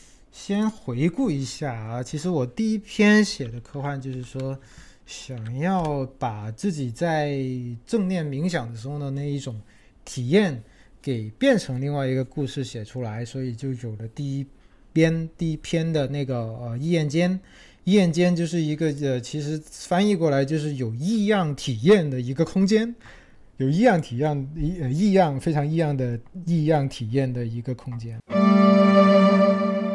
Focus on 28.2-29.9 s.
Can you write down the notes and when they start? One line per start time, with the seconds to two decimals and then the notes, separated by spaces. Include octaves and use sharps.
28.31 G3 A3 D5